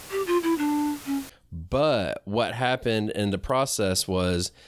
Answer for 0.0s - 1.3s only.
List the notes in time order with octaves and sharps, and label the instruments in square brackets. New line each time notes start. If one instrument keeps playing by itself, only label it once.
[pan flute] G4
F4
E4
D4
C#4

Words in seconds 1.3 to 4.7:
But what happened in the process was